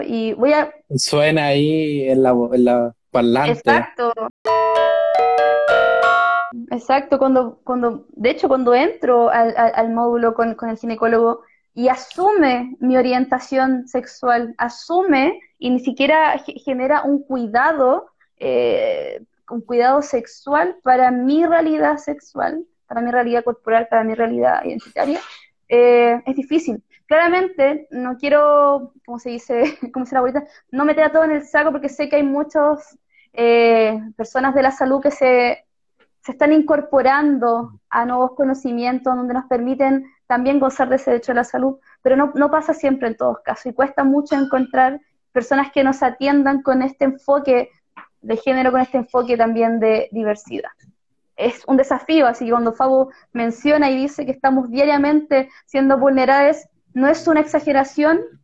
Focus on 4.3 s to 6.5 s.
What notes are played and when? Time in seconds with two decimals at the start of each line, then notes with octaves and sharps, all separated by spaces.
4.45 A4 E5 B5
4.75 D5 E5
5.15 A#4 F#5
5.38 D5
5.68 A#4 C5 E5 F5 F6
6.02 F5 C#6 E6 F6